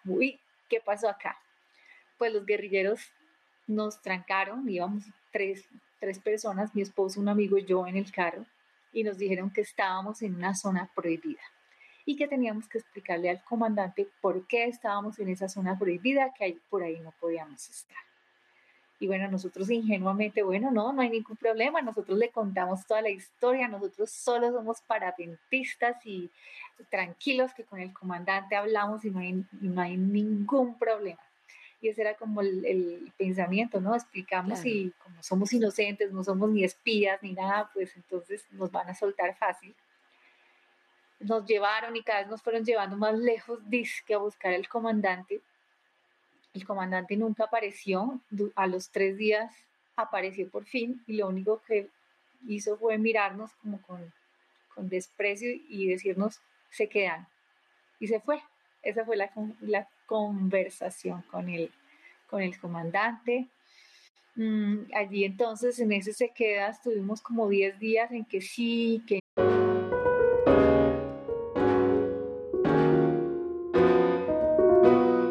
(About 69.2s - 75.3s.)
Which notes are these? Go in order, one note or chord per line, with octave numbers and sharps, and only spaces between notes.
G#2 F#3 A#3 C#5
B4
B4
A#4
B4
D#2 C#3 G#3 D#4 C#5
A#4
G#2 F#3 C#4 B4
B4
G#4
F#4
D#3 F#3 A#3 C#4 F#4 G#4
F4
F#2 F3 B3 F#4
D#4
D#4
F#4
F4
B2 F#3 B3 F#4 B4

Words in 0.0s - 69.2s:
uy, ¿qué pasó acá? Pues los guerrilleros nos trancaron, íbamos tres, tres personas, mi esposo, un amigo y yo en el carro, y nos dijeron que estábamos en una zona prohibida y que teníamos que explicarle al comandante por qué estábamos en esa zona prohibida, que por ahí no podíamos estar. Y bueno, nosotros ingenuamente, bueno, no, no hay ningún problema, nosotros le contamos toda la historia, nosotros solo somos parapentistas y tranquilos que con el comandante hablamos y no hay, no hay ningún problema. Y ese era como el, pensamiento, ¿no? Explicamos y como somos inocentes, no somos ni espías ni nada, pues entonces nos van a soltar fácil nos llevaron y cada vez nos fueron llevando más lejos, que a buscar al comandante. El comandante nunca apareció, a los tres días apareció por fin y lo único que hizo fue mirarnos como con, con desprecio y decirnos, se quedan. Y se fue. Esa fue la, la conversación con el, con el comandante. Mm, allí entonces en ese se queda, estuvimos como 10 días en que sí, que